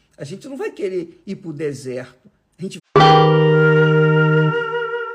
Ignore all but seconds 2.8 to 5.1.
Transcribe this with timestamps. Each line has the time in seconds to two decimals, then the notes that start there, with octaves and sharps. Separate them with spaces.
2.96 D#3 G4 G#4 A#4 B4